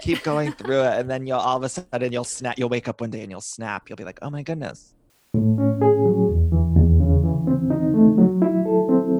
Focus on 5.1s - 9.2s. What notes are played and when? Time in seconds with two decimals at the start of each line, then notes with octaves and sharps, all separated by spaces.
5.34 A2
5.58 C#4
5.82 G#4
6.06 F#3
6.29 E2
6.52 E3
6.76 E2
7.00 C#3
7.24 E3
7.47 C4
7.70 D#4
7.94 A3
8.18 F#3
8.42 E4
8.66 A4
8.89 C4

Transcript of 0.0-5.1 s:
keep going through it and then you'll all of a sudden you'll snap you'll wake up one day and you'll snap. You'll be like oh my goodness